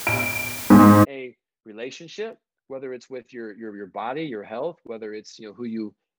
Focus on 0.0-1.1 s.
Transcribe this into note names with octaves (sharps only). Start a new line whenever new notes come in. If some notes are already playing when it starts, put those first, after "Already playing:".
D7
G#2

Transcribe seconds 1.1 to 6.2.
a relationship, whether it's with your your your body, your health, whether it's you know who you